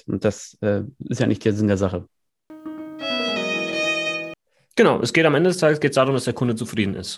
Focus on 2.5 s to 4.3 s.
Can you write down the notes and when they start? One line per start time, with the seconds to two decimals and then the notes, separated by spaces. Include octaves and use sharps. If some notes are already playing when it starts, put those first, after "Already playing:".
Already playing: D#4
2.66 D#4
2.78 D#4
3.01 C#4 E5
3.10 B3
3.19 A#3
3.28 G#3
3.36 F#3 D#5
3.54 E3
3.71 E3 D#5
3.83 E3
4.07 E3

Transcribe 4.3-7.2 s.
Genau, es geht am Ende des Tages geht's darum, dass der Kunde zufrieden ist.